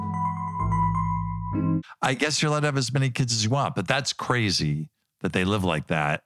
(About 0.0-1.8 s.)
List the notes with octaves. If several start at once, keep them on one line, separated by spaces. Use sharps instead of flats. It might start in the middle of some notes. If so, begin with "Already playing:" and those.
Already playing: G2 E3 G#3 F#5 B5
B5
C6
C6
B5
A1 G#2 E3 C6
B5
C6
C6
G2 E3 G#3 C4 D#4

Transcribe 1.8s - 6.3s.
I guess you're allowed to have as many kids as you want, but that's crazy that they live like that.